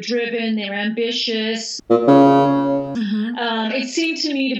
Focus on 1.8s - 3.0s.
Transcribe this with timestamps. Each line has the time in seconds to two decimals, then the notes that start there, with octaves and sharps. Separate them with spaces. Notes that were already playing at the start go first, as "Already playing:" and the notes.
1.90 A#2
2.08 C#3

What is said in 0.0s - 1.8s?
driven, they're ambitious.